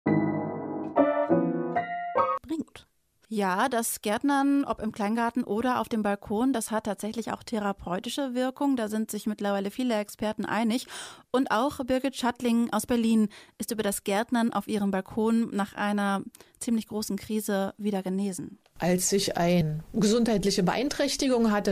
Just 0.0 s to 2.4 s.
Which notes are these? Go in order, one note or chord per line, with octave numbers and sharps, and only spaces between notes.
G#1 D2 D#3 E3 G#3 B6
D4 C#5 D5 E5 F5 A#5
E3 F3 B3 C#4
F5 A#6 B6
C5 C#5 A#5 C#6 D#6